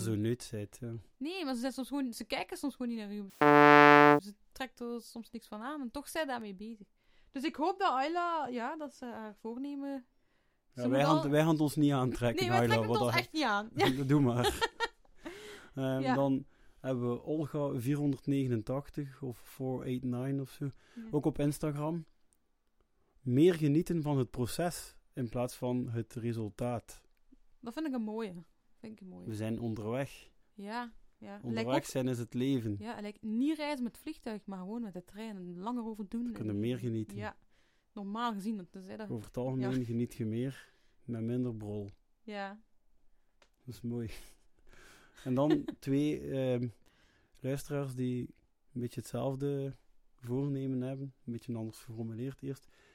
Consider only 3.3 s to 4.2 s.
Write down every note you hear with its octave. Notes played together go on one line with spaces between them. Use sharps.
D3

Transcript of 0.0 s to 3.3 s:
zo ja. Nee, maar ze, zijn soms gewoon, ze kijken soms gewoon niet naar u.